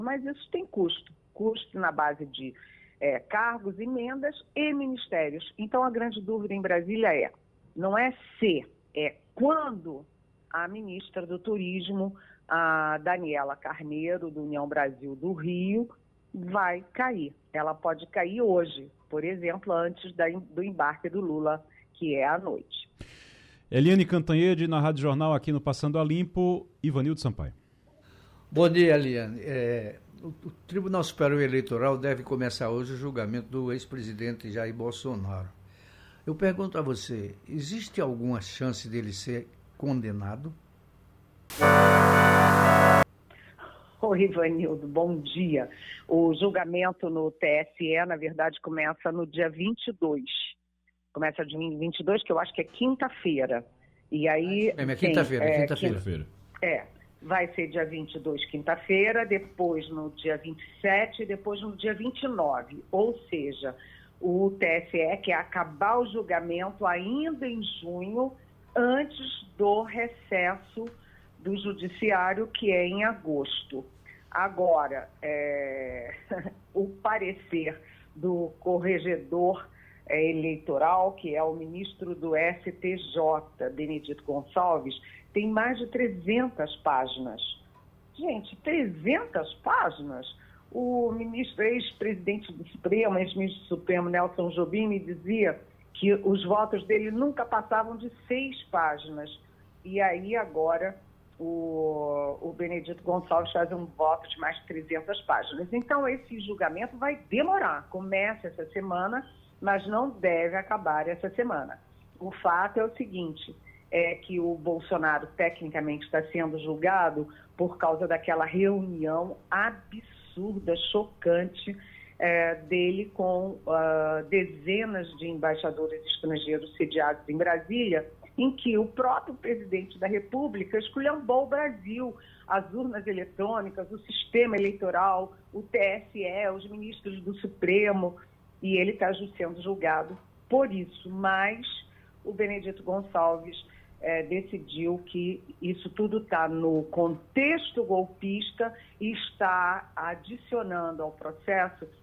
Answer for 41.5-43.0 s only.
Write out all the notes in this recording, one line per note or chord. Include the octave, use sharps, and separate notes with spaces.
G2 D3 F#3 B3 D5 F#5
D5 F#5
C#5 E5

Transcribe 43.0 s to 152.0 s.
Oi, Ivanildo, bom dia. O julgamento no TSE, na verdade, começa no dia 22. Começa dia 22, que eu acho que é quinta-feira. E aí. É, é quinta-feira, é, quinta-feira. É, vai ser dia 22, quinta-feira, depois no dia 27 e depois no dia 29. Ou seja, o TSE quer acabar o julgamento ainda em junho, antes do recesso do Judiciário, que é em agosto. Agora, é, o parecer do corregedor é, eleitoral, que é o ministro do STJ, Benedito Gonçalves, tem mais de 300 páginas. Gente, 300 páginas? O ministro, ex-presidente do Supremo, ex-ministro do Supremo, Nelson Jobim, me dizia que os votos dele nunca passavam de seis páginas. E aí agora o, o Benedito Gonçalves faz um voto de mais de 300 páginas. Então esse julgamento vai demorar. Começa essa semana mas não deve acabar essa semana. O fato é o seguinte: é que o Bolsonaro tecnicamente está sendo julgado por causa daquela reunião absurda, chocante é, dele com uh, dezenas de embaixadores estrangeiros sediados em Brasília, em que o próprio presidente da República esculhambou o Brasil, as urnas eletrônicas, o sistema eleitoral, o TSE, os ministros do Supremo e ele está sendo julgado por isso. Mas o Benedito Gonçalves é, decidiu que isso tudo está no contexto golpista e está adicionando ao processo